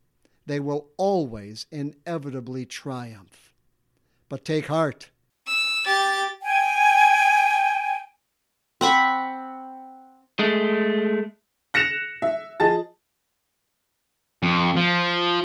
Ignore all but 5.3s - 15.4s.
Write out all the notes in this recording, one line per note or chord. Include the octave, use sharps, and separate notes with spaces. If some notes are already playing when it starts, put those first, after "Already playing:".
E6
G4 A6
G5 G#5
C4 F#5 B5 C#6
G#3 A3
F#6 A#6 C#7 E7 F7
E5
F3 G#4 D#5 A5 A6
F2
F3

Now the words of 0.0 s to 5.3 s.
They will always inevitably triumph. But take heart,